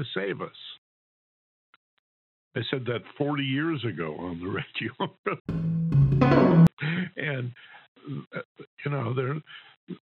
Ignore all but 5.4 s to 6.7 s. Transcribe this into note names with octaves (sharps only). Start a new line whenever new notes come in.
E3
C#3
F#3
F#3
B3
E4
F#3
E3